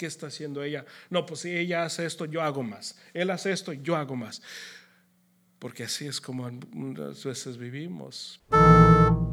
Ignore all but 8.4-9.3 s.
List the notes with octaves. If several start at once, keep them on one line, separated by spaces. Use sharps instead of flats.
A#1 D#3 E3 A4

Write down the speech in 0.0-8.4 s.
¿Qué está haciendo ella? No, pues si ella hace esto, yo hago más. Él hace esto, yo hago más. Porque así es como muchas veces vivimos.